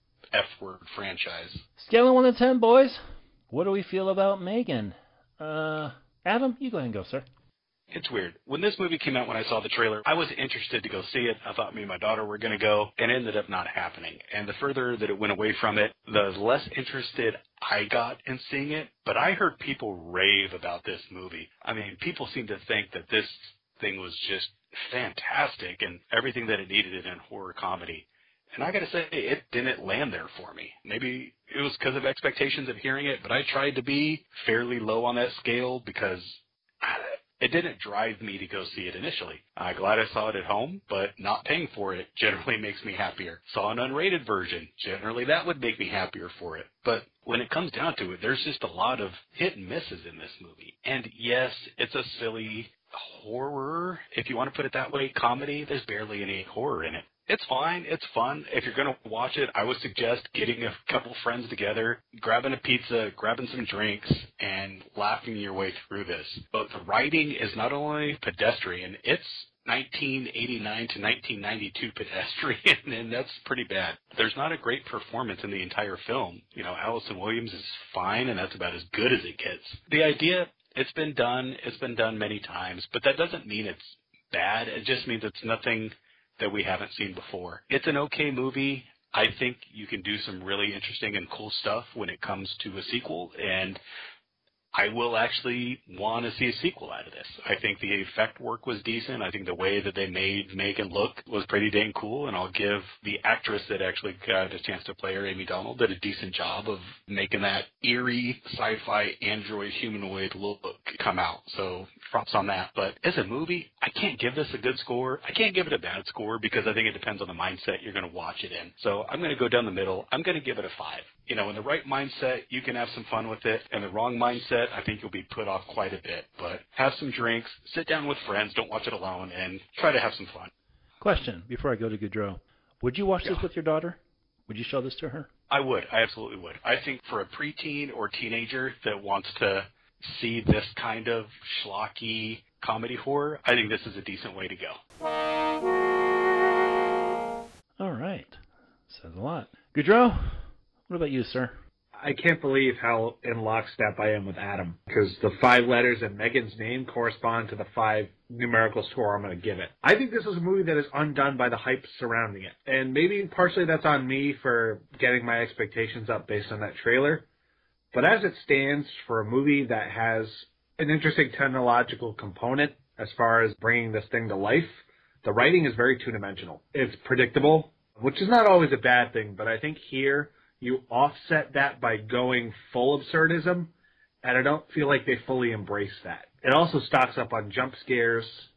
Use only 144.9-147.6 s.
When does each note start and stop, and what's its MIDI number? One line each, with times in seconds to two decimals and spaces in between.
145.01 145.54 51
145.01 145.54 58
145.01 145.54 63
145.61 147.43 53
145.61 147.43 56
145.61 147.43 58
145.61 147.12 66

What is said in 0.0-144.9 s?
F word franchise. Scale of one to ten, boys. What do we feel about Megan? Uh, Adam, you go ahead and go, sir. It's weird. When this movie came out, when I saw the trailer, I was interested to go see it. I thought me and my daughter were going to go, and it ended up not happening. And the further that it went away from it, the less interested I got in seeing it. But I heard people rave about this movie. I mean, people seem to think that this thing was just fantastic and everything that it needed in horror comedy. And I gotta say, it didn't land there for me. Maybe it was because of expectations of hearing it, but I tried to be fairly low on that scale because it didn't drive me to go see it initially. I'm glad I saw it at home, but not paying for it generally makes me happier. Saw an unrated version. Generally that would make me happier for it. But when it comes down to it, there's just a lot of hit and misses in this movie. And yes, it's a silly horror, if you want to put it that way, comedy. There's barely any horror in it. It's fine. It's fun. If you're going to watch it, I would suggest getting a couple friends together, grabbing a pizza, grabbing some drinks, and laughing your way through this. But the writing is not only pedestrian, it's 1989 to 1992 pedestrian, and that's pretty bad. There's not a great performance in the entire film. You know, Allison Williams is fine, and that's about as good as it gets. The idea, it's been done, it's been done many times, but that doesn't mean it's bad. It just means it's nothing that we haven't seen before. It's an okay movie. I think you can do some really interesting and cool stuff when it comes to a sequel, and I will actually want to see a sequel out of this. I think the effect work was decent. I think the way that they made Megan look was pretty dang cool, and I'll give the actress that actually got a chance to play her, Amie Donald, did a decent job of making that eerie sci-fi android humanoid look come out. So props on that. But as a movie, I can't give this a good score. I can't give it a bad score because I think it depends on the mindset you're going to watch it in. So I'm going to go down the middle. I'm going to give it a five. You know, in the right mindset, you can have some fun with it. In the wrong mindset, I think you'll be put off quite a bit. But have some drinks, sit down with friends, don't watch it alone, and try to have some fun. Question before I go to Goudreau. Would you watch this with your daughter? Would you show this to her? I would. I absolutely would. I think for a preteen or teenager that wants to see this kind of schlocky comedy horror, I think this is a decent way to go.